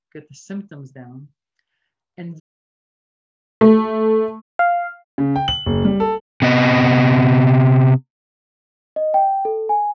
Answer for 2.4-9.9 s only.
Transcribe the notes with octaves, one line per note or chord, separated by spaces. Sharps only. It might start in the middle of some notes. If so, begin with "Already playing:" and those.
A3
F5
C#3
G5
F#7
F#1
G3
A4
C3 B3 D#5
D#5
G5
A4
G#5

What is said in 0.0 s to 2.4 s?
get the symptoms down. And